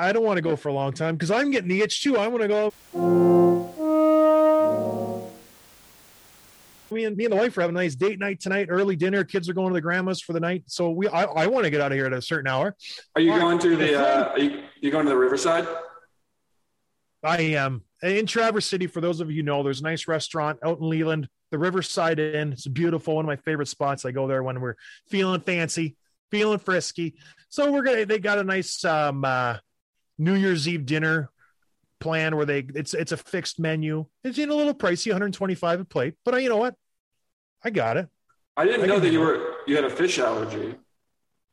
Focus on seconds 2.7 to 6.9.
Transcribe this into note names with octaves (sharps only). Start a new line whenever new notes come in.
A2 F3 C4 F4
D#4
A2 F#3 A#3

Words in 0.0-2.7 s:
I don't want to go for a long time because I'm getting the itch too. I want to go.